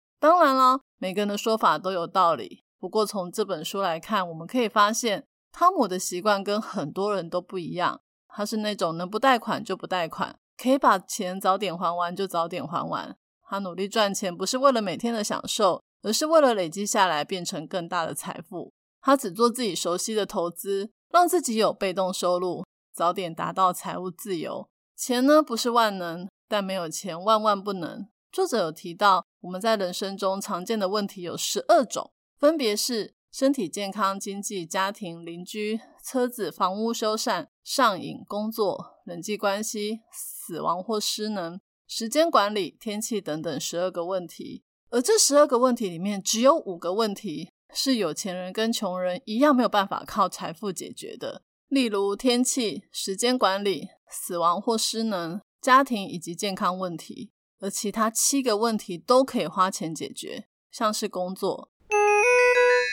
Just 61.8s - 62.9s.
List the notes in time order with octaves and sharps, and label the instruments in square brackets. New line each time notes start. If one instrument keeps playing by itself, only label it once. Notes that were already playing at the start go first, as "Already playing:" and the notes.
[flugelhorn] G#4 [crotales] E7
[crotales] D#7
D#7
[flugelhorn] B4 [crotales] C#7
[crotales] B6
[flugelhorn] B4 [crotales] G#6
[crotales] A6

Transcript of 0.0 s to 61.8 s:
当然了，每个人的说法都有道理。不过从这本书来看，我们可以发现，汤姆的习惯跟很多人都不一样。他是那种能不贷款就不贷款。可以把钱早点还完就早点还完。他努力赚钱不是为了每天的享受，而是为了累积下来变成更大的财富。他只做自己熟悉的投资，让自己有被动收入，早点达到财务自由。钱呢不是万能，但没有钱万万不能。作者有提到，我们在人生中常见的问题有十二种，分别是身体健康、经济、家庭、邻居、车子、房屋修缮、上瘾、工作、人际关系。死亡或失能、时间管理、天气等等十二个问题，而这十二个问题里面，只有五个问题是有钱人跟穷人一样没有办法靠财富解决的，例如天气、时间管理、死亡或失能、家庭以及健康问题，而其他七个问题都可以花钱解决，像是工作。